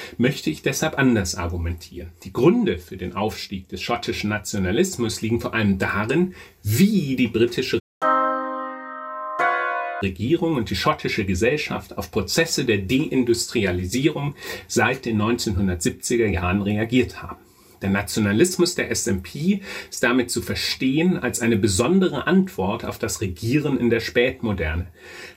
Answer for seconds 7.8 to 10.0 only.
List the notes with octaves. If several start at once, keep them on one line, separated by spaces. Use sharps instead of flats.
C4 D#4
F4 B4 C#5 F#5